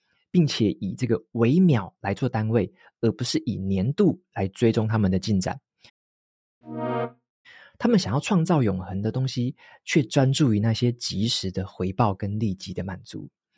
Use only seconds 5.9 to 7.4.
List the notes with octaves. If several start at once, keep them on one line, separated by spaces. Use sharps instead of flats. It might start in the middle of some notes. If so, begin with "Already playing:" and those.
B2 A#3 D#4